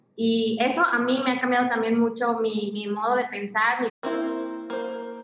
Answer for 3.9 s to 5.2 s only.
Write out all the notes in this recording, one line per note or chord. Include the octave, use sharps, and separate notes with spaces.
A#3 C4 E4 C5
A#3 C5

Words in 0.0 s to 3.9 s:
Y eso a mí me ha cambiado también mucho mi, mi modo de pensar, mi